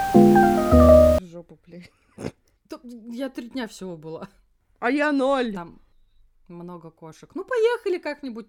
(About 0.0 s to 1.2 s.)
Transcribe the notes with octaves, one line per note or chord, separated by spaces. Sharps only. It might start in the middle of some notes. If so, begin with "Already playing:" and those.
Already playing: G5
D3 G#3 B3 F4
G5
F5
D#5
D#2 D#3 B3 D#5
D5
D#5